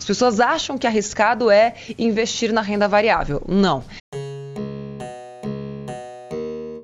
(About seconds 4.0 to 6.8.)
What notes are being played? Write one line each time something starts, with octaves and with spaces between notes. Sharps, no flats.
C#3
C#2
B2
C#2
B2
D#2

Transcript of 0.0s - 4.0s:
As pessoas acham que arriscado é investir na renda variável. Não.